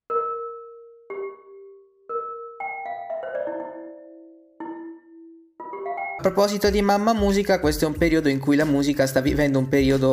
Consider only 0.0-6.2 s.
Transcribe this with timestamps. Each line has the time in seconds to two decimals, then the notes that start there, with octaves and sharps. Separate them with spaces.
0.10 A#4
1.10 G4
2.09 A#4
2.60 G5
2.86 F5
3.10 E5
3.23 C5
3.35 D5
3.47 E4
3.60 E4
4.60 E4
5.60 F4
5.73 G4
5.86 F5
5.97 G5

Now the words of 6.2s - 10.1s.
proposito di Mamma Musica, questo è un periodo in cui la musica sta vivendo un periodo